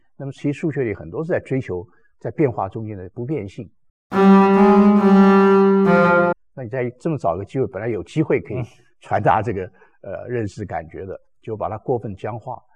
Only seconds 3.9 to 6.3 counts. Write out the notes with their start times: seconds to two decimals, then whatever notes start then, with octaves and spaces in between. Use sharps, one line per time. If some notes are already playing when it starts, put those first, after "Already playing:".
4.13 G3
4.56 G#3
4.99 G3
5.86 F3